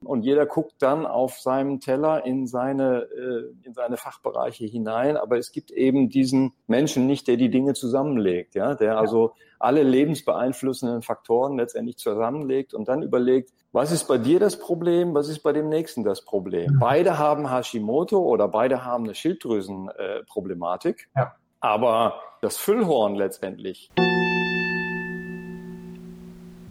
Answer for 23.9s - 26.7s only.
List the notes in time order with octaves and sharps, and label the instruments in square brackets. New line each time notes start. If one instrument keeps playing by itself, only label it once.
[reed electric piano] F3 A#3 F#4 [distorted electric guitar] A5